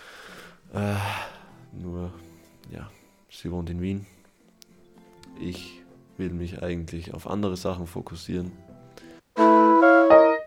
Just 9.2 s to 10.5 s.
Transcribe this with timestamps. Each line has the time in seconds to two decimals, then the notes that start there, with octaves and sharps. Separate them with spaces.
9.38 A3 E4 B4
9.82 C#5 F5
10.10 A#4 D#5